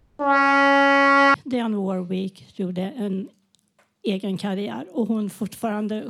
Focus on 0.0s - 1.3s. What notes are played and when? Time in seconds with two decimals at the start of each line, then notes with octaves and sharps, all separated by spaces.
0.21 C#4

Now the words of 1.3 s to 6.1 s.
Dionne Warwick gjorde en egen karriär och hon fortfarande